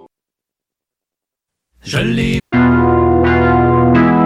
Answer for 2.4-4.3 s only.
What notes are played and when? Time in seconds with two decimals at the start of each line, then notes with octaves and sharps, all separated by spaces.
2.52 E2 B2 B3 F4
3.23 E2 B2 B3 F4
3.94 E3 G#3 B3 E4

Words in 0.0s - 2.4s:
Je l'ai